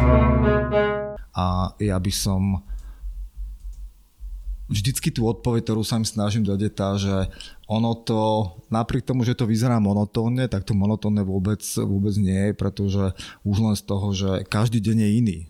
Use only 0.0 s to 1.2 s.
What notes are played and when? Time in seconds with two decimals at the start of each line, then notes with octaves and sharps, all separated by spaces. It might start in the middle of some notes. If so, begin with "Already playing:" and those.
Already playing: C#2 B2
0.11 A3
0.42 G#3
0.72 G#3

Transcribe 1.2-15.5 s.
a ja by som vždycky tú odpoveď, ktorú sa im snažím dať je tá, že ono to, napriek tomu, že to vyzerá monotónne, tak to monotónne vôbec, vôbec nie je, pretože už len z toho, že každý deň je iný.